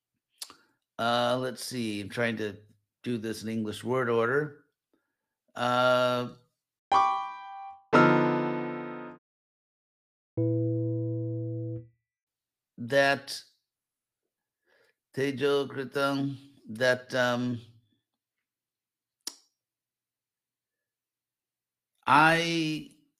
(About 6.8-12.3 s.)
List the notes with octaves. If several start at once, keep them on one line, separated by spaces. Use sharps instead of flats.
G5 B5 C#6 D6
D3 F3 B3 D#4 E6 F6
A#2 E4 B4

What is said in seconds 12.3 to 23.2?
that Tejo Kritam that um, I